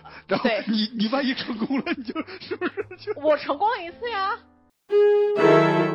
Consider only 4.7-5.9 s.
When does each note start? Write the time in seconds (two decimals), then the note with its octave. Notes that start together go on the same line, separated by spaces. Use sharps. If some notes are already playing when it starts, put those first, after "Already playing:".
4.90 G#4
5.36 D#3 F#3 E4 G#4 A4 E5